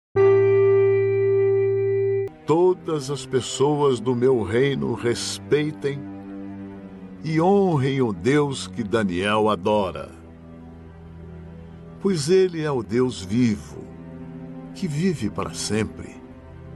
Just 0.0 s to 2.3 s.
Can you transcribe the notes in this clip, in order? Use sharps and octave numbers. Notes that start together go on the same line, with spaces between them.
A2 G4 B6 D7